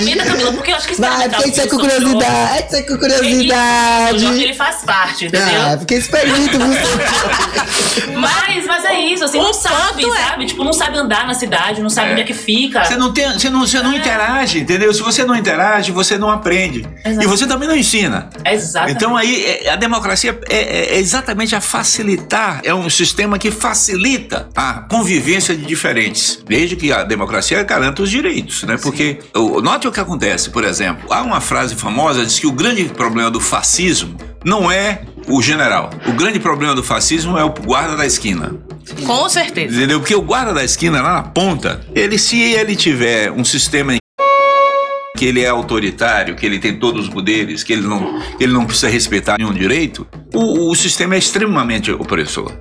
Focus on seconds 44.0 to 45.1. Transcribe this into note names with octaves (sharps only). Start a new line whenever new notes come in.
C#5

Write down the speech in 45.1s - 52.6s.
que ele é autoritário, que ele tem todos os poderes, que ele não, ele não precisa respeitar nenhum direito, o, o sistema é extremamente opressor.